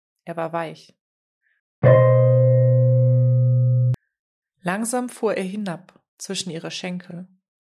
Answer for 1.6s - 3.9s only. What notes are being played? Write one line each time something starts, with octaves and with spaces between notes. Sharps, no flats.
B2 C5 D5 D#5 C6